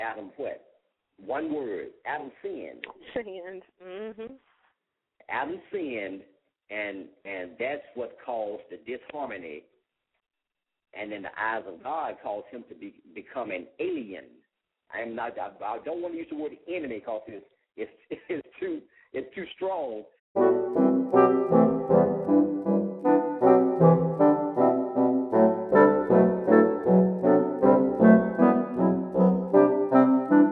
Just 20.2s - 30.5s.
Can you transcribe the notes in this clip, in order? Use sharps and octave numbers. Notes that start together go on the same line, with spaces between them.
A2 G3 B3 F#4 A4
F#2 E3 G3 C4
B2 F#3 C4 G4
C2 C3 E3 A3 C4
E2 C3 E3 G3 B3
G2 E3 G3 D4
F#2 E3 G3
E3 B3 D4
B2 F#3 C4 G4
C2 C3 E3
D3 G3 D4 A4
B2 G3 C4 E4
B2 G3 C4
A2 F#3 A3
D2 C3 G3 D4 A4
C2 B2 F#3 A3
G2 F#3 A3 E4 A4
E2 B2 F#3
C3 F#3 B3 D4 A4
D2 C3 G3 C4
C2 B2 F#3 A3
F#2 E3 G3 B3
E2 B2 F#3 C4 E4
C2 C3 F#3 B3
C3 G3 D4 G4
C3 G3 C4
E3 G3 D4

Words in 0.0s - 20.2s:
Adam what? One word. Adam sinned. Sinned. Mhm. Adam sinned, and and that's what caused the disharmony. And in the eyes of God, caused him to be become an alien. I am not. I, I don't want to use the word enemy because it's it's it's too it's too strong.